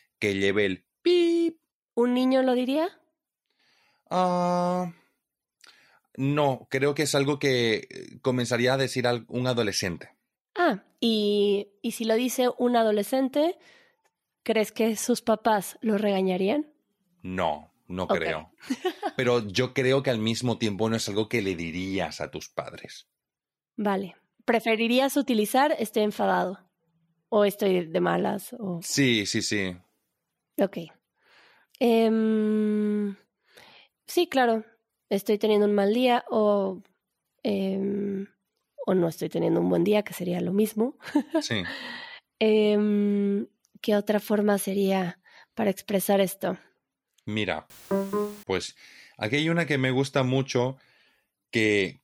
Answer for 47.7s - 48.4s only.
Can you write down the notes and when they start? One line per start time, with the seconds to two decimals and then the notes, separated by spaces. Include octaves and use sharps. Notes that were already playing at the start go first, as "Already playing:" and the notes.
47.91 G3
48.13 G#3